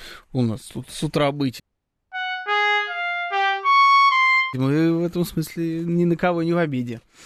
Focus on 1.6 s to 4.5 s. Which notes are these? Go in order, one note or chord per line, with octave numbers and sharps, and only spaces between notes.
F#5
G#4
F5
G4
C#6
C6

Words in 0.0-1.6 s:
у нас тут с утра быть.